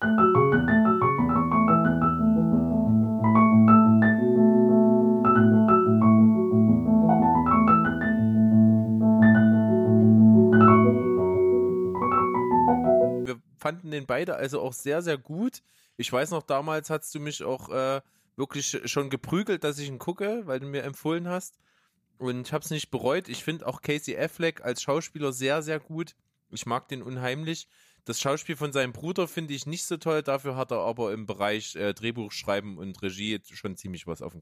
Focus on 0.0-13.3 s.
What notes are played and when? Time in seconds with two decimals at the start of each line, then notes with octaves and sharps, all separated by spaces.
0.02 A3 F#6
0.18 F#3 E6
0.35 C#3 C#6
0.52 E2 F#6
0.68 A3 A6
0.85 F#3 E6
1.01 C#3 C#6
1.18 E2 B5
1.29 E6
1.35 E2 C#6
1.51 A3 C#6
1.68 E3 E6
1.85 E2 F#6
2.02 E2 E6
2.19 A3
2.36 E3
2.52 E2
2.69 A3
2.85 A2
3.01 A3
3.18 A2
3.24 B5
3.35 A3 C#6
3.52 A2
3.68 A3 E6
3.85 A2
4.02 A3 A6
4.18 B2
4.36 A3
4.52 B2
4.69 A3
4.85 B2
5.01 A3
5.18 B2
5.25 E6
5.35 A2 F#6
5.52 A3
5.68 F#3 E6
5.85 A2
6.01 A2 C#6
6.18 A3
6.35 F#3
6.51 A2
6.68 E2
6.85 A3
7.02 E3
7.09 F#5
7.19 E2 A5
7.34 E2 B5
7.46 E6
7.51 A3 C#6
7.68 E3 E6
7.85 E2 F#6
8.01 A3 A6
8.17 A2
8.35 A3
8.51 A2
8.68 A3
8.85 A2
9.01 A3
9.19 A2 A6
9.35 A2 F#6
9.52 A3
9.68 F#3
9.85 A2
10.01 A2
10.17 A3
10.34 F#3
10.51 A2 F#6
10.61 E6
10.68 F#2 C#6
10.84 B3
11.01 F#3
11.17 F#2
11.34 F#2
11.52 B3
11.68 F#3
11.84 F#2
11.95 B5
12.01 B3 C#6
12.12 E6
12.18 F#3 C#6
12.34 B2 B5
12.51 E2 A5
12.67 B3 F#5
12.84 F#3 E5
13.01 B2 B4